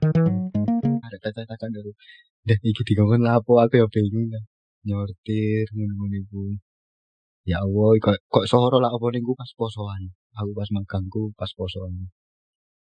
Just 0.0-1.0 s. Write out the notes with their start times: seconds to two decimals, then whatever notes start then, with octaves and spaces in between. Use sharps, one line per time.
0.02 D#3
0.15 E3
0.26 G#2 F#3
0.54 G#2 G#3
0.68 A#3
0.83 C#3 A#3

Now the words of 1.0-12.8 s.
arek cacat-cacat karo. Dan iki dikongkon lapo aku ya bingung lah. Nyortir ngono-ngono iku ya Allah kok kok soro lah apa niku pas posoan? Aku pas magangku pas posoan.